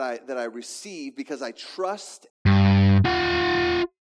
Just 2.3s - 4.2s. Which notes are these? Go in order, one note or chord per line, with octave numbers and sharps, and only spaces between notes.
G2
F4 F#5